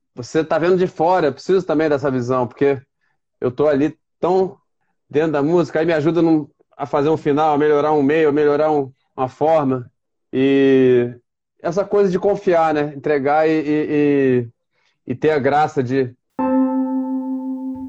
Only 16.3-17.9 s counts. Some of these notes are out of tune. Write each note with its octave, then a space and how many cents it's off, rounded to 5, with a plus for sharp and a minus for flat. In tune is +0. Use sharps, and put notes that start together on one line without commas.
C4 +0 A5 +0